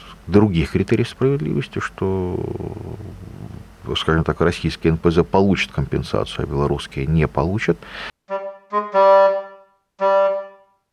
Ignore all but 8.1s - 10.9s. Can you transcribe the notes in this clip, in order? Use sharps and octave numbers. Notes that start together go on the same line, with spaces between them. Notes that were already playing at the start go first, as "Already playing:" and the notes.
G3
G#3
G3
G3